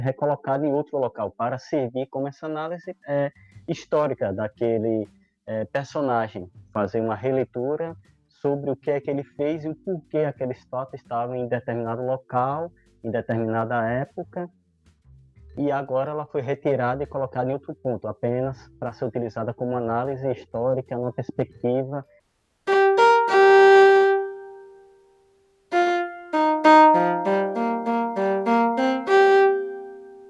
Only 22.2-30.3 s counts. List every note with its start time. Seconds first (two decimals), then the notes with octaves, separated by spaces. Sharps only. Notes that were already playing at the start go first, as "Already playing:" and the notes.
22.67 G4
22.98 A#4
23.29 G4
25.73 F4
26.33 D#4
26.64 D#4
26.94 F3
27.26 G3
27.55 A#3
27.86 A#3
28.16 G3
28.46 A#3
28.78 C4
29.08 G4